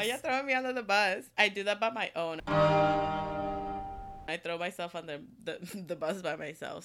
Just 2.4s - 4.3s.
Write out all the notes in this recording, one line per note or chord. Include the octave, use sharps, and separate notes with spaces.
G2 D#3